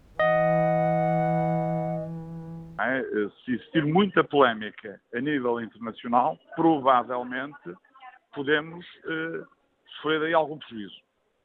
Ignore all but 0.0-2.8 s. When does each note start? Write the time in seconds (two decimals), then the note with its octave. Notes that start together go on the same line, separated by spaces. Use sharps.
0.19 E3 D#5 F#5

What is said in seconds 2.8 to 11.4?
é? Se existir muita polémica a nível internacional, provavelmente podemos eh, sofrer aí algum prejuízo.